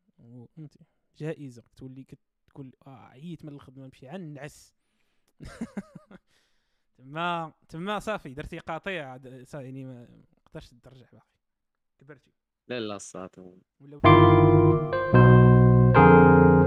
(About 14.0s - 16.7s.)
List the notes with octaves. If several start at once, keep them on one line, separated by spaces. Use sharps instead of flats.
G1 D#3 E4 F4 C6 D6
C5
B1 B2 C5
F2 D3 G#4 A#4 C5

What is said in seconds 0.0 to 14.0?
فهمتي؟ جائزة. تولي كتقول آه عييت من الخدمة نمشي عن نعس تما تما صافي درتي قطيع يعني ما قدرتش ترجع باقي. كبرتي. لا لا الصاط ولاو